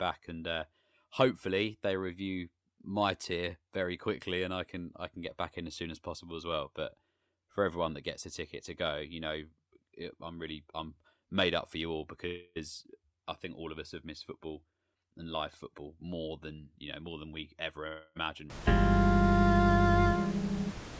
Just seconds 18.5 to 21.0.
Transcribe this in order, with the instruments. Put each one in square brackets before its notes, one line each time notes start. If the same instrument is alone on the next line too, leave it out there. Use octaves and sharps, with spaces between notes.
[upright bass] G1 G2 [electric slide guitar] E3 G3 G#3 [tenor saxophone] F4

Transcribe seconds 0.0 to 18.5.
back and uh, hopefully they review my tier very quickly, and I can I can get back in as soon as possible as well. But for everyone that gets a ticket to go, you know, I'm really I'm made up for you all because I think all of us have missed football and live football more than you know more than we ever imagined.